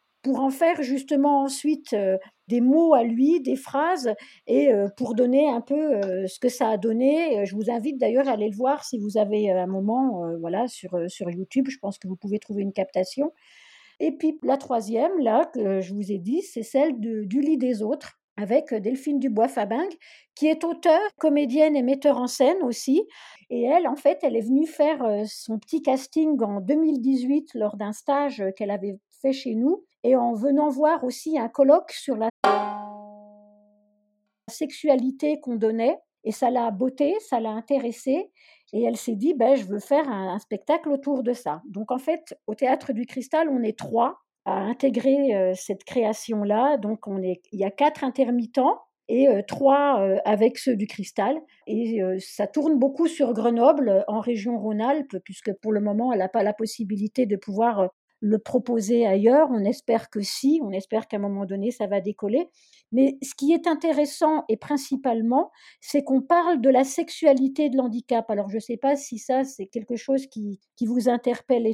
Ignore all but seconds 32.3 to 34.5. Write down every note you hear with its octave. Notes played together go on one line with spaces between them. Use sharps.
G#3 G4